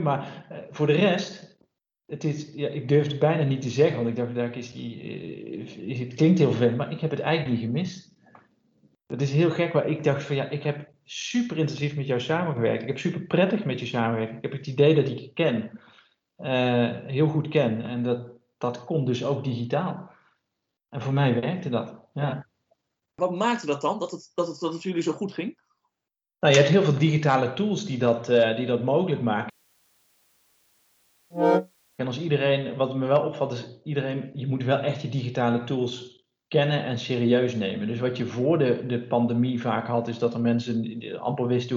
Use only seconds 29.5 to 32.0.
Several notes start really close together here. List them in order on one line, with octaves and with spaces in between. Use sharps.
F3 D#4 A#4 F#3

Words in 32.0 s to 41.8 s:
En als iedereen, wat me wel opvalt, is iedereen, je moet wel echt je digitale tools kennen en serieus nemen. Dus wat je voor de, de pandemie vaak had, is dat er mensen amper wisten